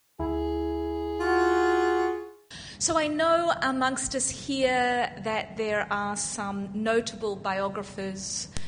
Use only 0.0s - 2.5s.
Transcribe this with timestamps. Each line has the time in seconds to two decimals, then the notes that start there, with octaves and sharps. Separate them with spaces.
0.19 D2 E4 G#4
1.20 F4 F#4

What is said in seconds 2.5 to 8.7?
So I know amongst us here that there are some notable biographers